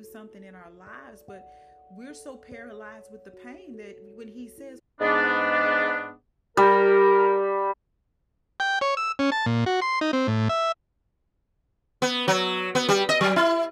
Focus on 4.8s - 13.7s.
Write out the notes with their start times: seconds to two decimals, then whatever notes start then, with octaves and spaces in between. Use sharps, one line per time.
5.00 G#2 B3 D4
6.57 G3 A#4
8.60 G5
8.81 C#5
8.97 E6
9.19 C#4
9.32 A5
9.46 A#2
9.66 F#4
9.82 C6
10.01 D#4
10.13 C4
10.27 A2
10.49 E5
12.02 B3
12.28 F#3
12.75 B3
12.89 G3
13.09 D#5
13.21 F#3
13.36 E4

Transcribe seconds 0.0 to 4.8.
something in our lives but we're so paralyzed with the pain that when he says